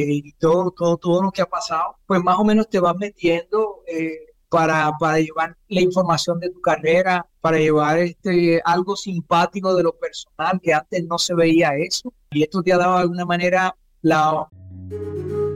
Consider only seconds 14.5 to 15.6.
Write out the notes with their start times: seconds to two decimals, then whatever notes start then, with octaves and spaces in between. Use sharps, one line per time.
14.52 F#2
14.71 F#2
14.91 D#4 G#4
15.02 G#4
15.09 D3
15.15 F#4
15.28 G#3 G#4